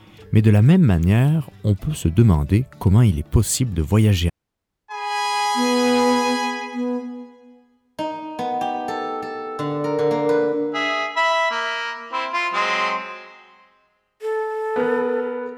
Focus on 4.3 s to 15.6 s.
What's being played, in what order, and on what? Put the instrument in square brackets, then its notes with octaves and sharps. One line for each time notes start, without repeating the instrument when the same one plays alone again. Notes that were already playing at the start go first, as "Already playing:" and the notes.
[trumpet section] G#4 G#5 B5
[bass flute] B3
B3
[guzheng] D#4
B3
G4
A4
A4
D3
A#4
D3
A#3
B4
[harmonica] G#4 E5
E5 B5
A#3
C4 E4
F4
F#3 G#3 C4
[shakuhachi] A4
[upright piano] B3 A#4 B4